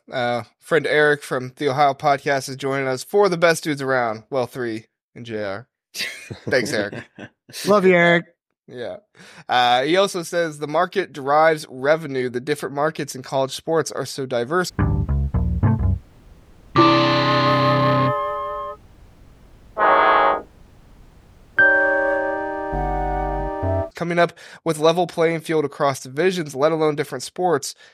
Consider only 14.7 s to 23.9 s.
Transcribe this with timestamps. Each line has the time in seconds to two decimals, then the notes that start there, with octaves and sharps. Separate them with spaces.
14.79 A1 D2 G2
15.09 C#2
15.34 D#1 A#1
15.63 G#2 C3 G3 A3
15.79 C2 F#2
16.76 C3 D4 E4 G#4 D5 C6 D6
19.78 A1 A2 D#3 F#3 G#3
21.59 D#4 G4 C#5 D5 G6
22.73 G1 F#5
23.63 F#2 E5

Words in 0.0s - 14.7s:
Uh, friend Eric from the Ohio podcast is joining us for the best dudes around. Well, three in JR. Thanks, Eric. Love you, Eric. Yeah. Uh, he also says the market derives revenue. The different markets in college sports are so diverse.